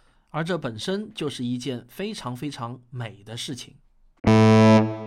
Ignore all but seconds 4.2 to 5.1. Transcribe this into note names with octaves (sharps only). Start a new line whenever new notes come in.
A2